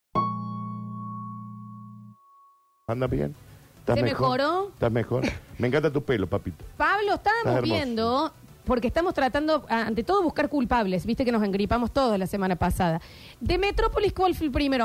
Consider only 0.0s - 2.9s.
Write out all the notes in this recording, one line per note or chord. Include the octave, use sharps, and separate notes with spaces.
A#2 F3 G#3 C#6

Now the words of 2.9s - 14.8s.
¿Andas bien? ¿Estás ¿Se mejor? mejoró? ¿Estás mejor? Me encanta tu pelo, papito. Pablo, Estás estábamos hermoso. viendo, porque estamos tratando, ante todo, buscar culpables. Viste que nos engripamos todos la semana pasada. De Metrópolis, ¿cuál fue el primero?